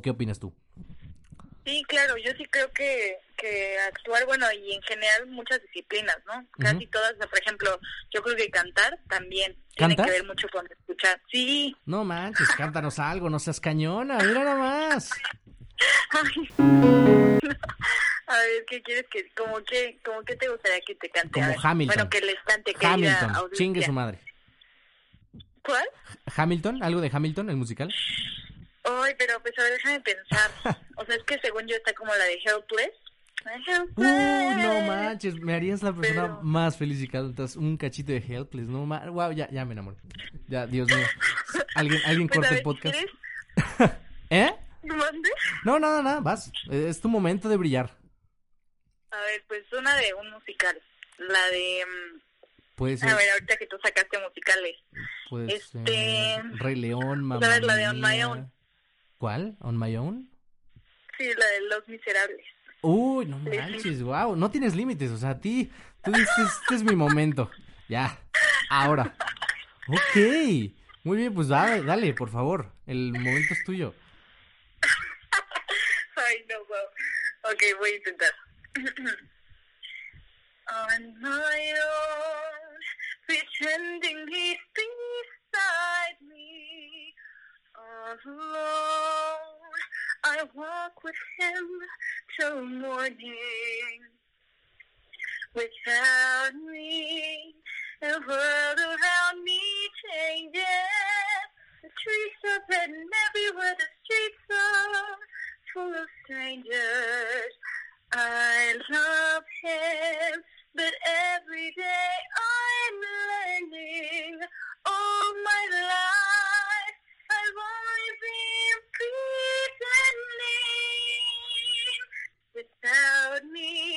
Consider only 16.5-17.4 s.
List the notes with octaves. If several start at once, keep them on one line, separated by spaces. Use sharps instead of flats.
C#3
B3
G#3